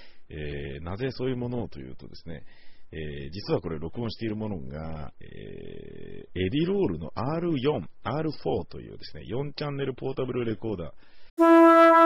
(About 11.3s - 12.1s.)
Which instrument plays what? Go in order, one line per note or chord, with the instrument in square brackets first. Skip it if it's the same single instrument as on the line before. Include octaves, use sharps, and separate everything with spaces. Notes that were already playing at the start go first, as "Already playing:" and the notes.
[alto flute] E4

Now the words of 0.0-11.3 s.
えなぜそういうものをというとですね、えー、実はこれ録音しているものが、えー、エディロールの R4、R4 というですね、4チャンネルポータブルレコーダー、